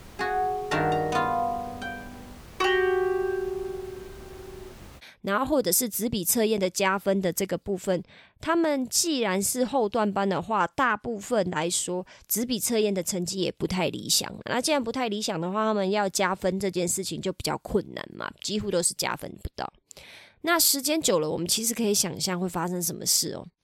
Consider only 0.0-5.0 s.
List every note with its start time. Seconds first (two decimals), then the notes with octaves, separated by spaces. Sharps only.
0.19 F#4 G#4
0.71 G2 D#3 D4 F#4 A#4
0.92 A#5
1.12 B3 F4
1.82 G5
2.60 F#4 G4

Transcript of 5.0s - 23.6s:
然后或者是纸笔测验的加分的这个部分，他们既然是后段班的话，大部分来说纸笔测验的成绩也不太理想。那既然不太理想的话，他们要加分这件事情就比较困难嘛，几乎都是加分不到。那时间久了，我们其实可以想象会发生什么事哦。